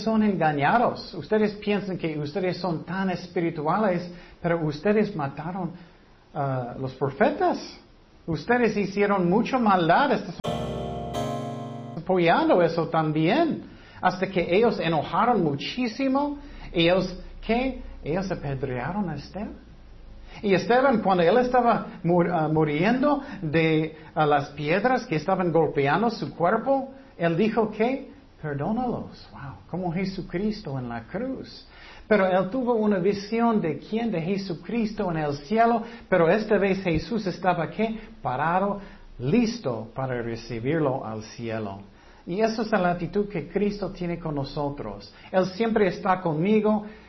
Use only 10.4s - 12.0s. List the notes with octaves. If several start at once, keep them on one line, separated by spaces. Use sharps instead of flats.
C2 F2 A#2 D#3 G3 A3
A#2 C#3 C4 D#4 C#5